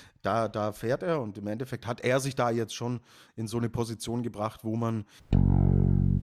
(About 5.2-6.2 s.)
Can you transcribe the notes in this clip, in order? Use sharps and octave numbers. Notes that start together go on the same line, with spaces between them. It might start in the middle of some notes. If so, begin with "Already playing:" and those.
F#1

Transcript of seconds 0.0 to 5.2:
Da, da fährt er und im Endeffekt hat er sich da jetzt schon in so eine Position gebracht, wo man